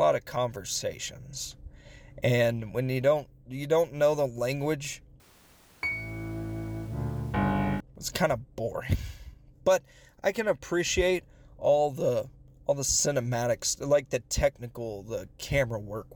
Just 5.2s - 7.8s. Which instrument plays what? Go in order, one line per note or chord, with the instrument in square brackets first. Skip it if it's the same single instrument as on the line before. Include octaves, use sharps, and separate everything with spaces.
[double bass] A1 E3 [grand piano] C#7
[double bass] D2 A#2
[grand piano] G1 [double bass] C#3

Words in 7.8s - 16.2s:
it's kind of boring. But i can appreciate all the all the cinematics, like the technical, the camera work